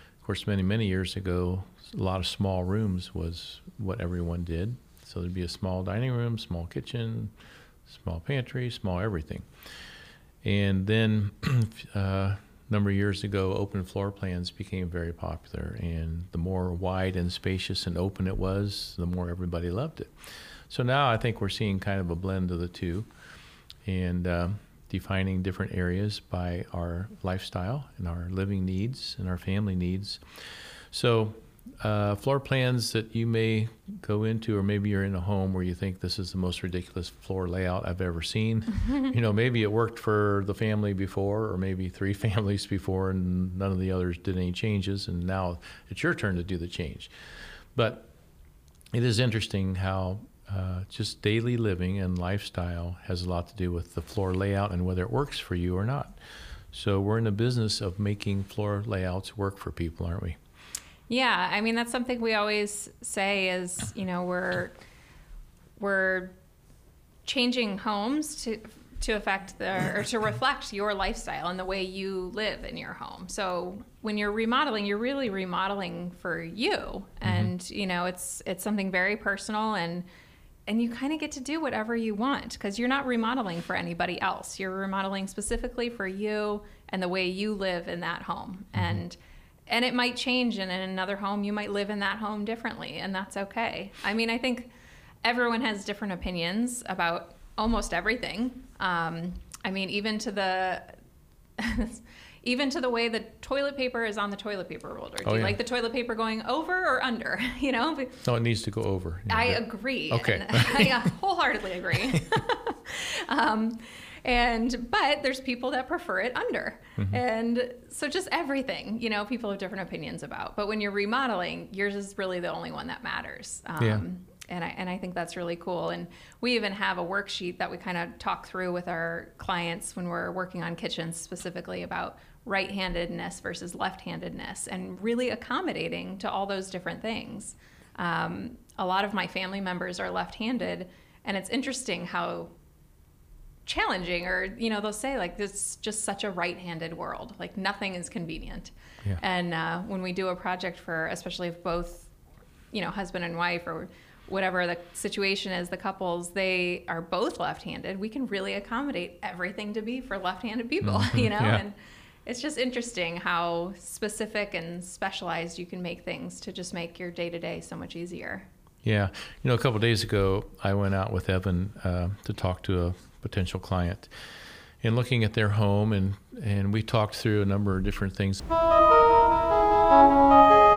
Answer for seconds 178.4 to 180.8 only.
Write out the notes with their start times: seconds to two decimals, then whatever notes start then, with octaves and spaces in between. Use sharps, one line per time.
178.50 E4
178.70 D#5
178.90 A#4
179.10 E4
179.31 E4
179.50 G#4
179.70 E4
179.90 C#4
180.10 C#4
180.30 D#5
180.50 G#4